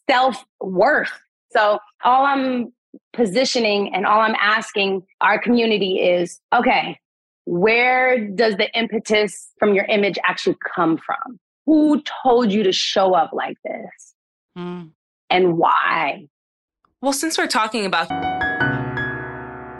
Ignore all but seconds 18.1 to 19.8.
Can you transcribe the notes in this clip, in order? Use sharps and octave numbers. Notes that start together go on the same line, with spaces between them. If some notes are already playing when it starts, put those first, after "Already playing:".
Already playing: F#2 E3 F#5
F#5
G#6
C#2 B2 F#6
G#6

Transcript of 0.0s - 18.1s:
self worth. So all I'm positioning and all I'm asking our community is okay, where does the impetus from your image actually come from? Who told you to show up like this? Mm and why? Well, since we're talking about